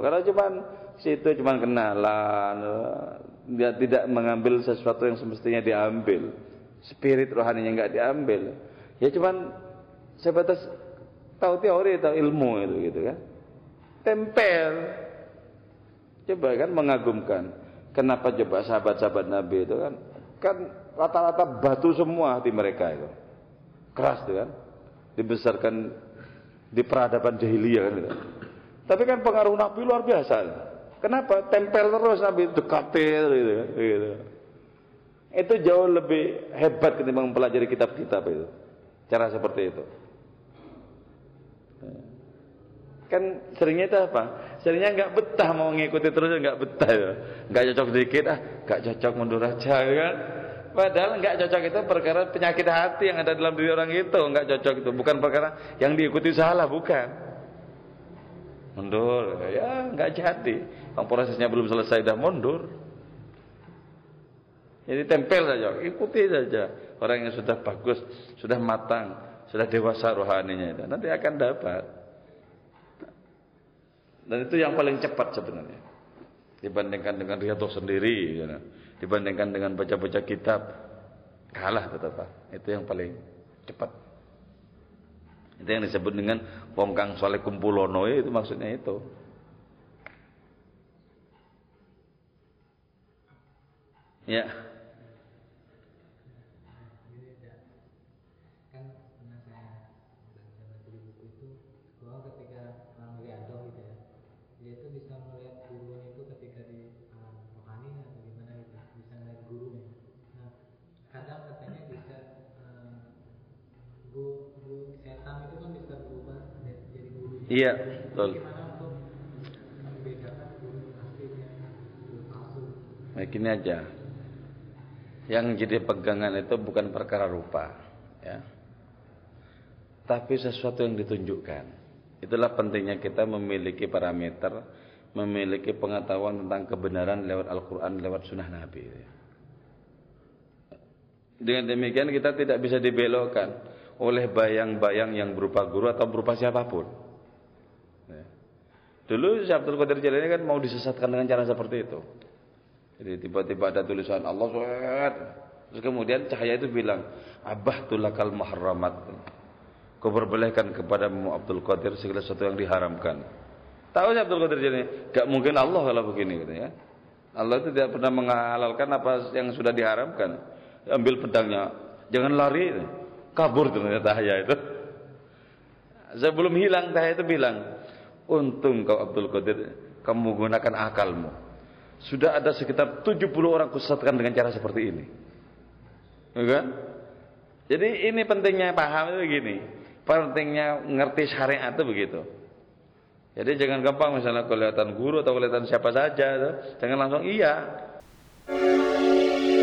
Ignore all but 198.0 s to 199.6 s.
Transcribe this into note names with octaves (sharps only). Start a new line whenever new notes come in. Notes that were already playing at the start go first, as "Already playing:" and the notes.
C#4 F#4 A4 C#5 D5 F5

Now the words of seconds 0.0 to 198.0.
Kalau cuman situ cuman kenalan, dia tidak mengambil sesuatu yang semestinya diambil. Spirit rohaninya nggak diambil Ya cuman sebatas tahu teori, tahu ilmu itu gitu kan. Tempel. Coba kan mengagumkan. Kenapa coba sahabat-sahabat Nabi itu kan kan rata-rata batu semua hati mereka itu. Keras tuh kan. Dibesarkan di peradaban jahiliyah kan gitu. Tapi kan pengaruh Nabi luar biasa. Kenapa? Tempel terus Nabi dekatin gitu, gitu. Itu jauh lebih hebat ketimbang mempelajari kitab-kitab itu. Cara seperti itu. Kan seringnya itu apa? Seringnya nggak betah mau ngikuti terus nggak betah ya. Nggak cocok dikit ah, nggak cocok mundur aja ya kan. Padahal nggak cocok itu perkara penyakit hati yang ada dalam diri orang itu nggak cocok itu. Bukan perkara yang diikuti salah, bukan. Mundur, ya nggak jadi. Yang prosesnya belum selesai dah mundur. Jadi tempel saja, ikuti saja orang yang sudah bagus, sudah matang, sudah dewasa rohaninya itu nanti akan dapat. Dan itu yang paling cepat sebenarnya. Dibandingkan dengan riyadhah sendiri, ya. dibandingkan dengan baca-baca kitab, kalah tetap. Itu yang paling cepat. Itu yang disebut dengan wong kang soleh kumpulono itu maksudnya itu. Ya. Iya, betul. Baik ini aja. Yang jadi pegangan itu bukan perkara rupa, ya. Tapi sesuatu yang ditunjukkan. Itulah pentingnya kita memiliki parameter, memiliki pengetahuan tentang kebenaran lewat Al-Quran, lewat Sunnah Nabi. Dengan demikian kita tidak bisa dibelokkan oleh bayang-bayang yang berupa guru atau berupa siapa pun. Dulu Syekh Abdul Qadir Jalani kan mau disesatkan dengan cara seperti itu. Jadi tiba-tiba ada tulisan Allah SWT. Terus kemudian cahaya itu bilang, Abah tulakal muharramat. Kau berbelehkan kepadamu Abdul Qadir segala sesuatu yang diharamkan. Tahu Syekh Abdul Qadir Jalani? Gak mungkin Allah kalau begini gitu ya. Allah itu tidak pernah menghalalkan apa yang sudah diharamkan. Ambil pedangnya, jangan lari. Kabur ternyata cahaya itu. Sebelum hilang cahaya itu bilang, untung kau Abdul Qadir, kamu menggunakan akalmu. Sudah ada sekitar 70 orang kusatkan dengan cara seperti ini. Ya kan? Jadi ini pentingnya paham itu begini. Pentingnya ngerti syariat itu begitu. Jadi jangan gampang misalnya kelihatan guru atau kelihatan siapa saja, itu. jangan langsung iya.